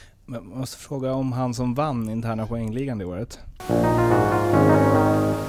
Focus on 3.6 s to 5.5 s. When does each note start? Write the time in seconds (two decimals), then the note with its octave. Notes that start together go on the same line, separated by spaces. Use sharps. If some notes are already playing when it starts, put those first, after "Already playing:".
Already playing: F#4
3.70 A#1
3.84 D#4
3.98 F4
4.11 G#2 F#4
4.32 F4
4.53 G#1 C#4
4.69 D#4
4.74 C#4
4.94 D#3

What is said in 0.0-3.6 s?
Men jag måste fråga om han som vann interna poängligan det året.